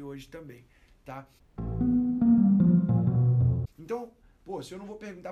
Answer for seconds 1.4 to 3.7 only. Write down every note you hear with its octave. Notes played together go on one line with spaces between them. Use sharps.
A1
B3
A#3
G3
F3
A#2
B2
F2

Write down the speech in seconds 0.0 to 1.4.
hoje também tá?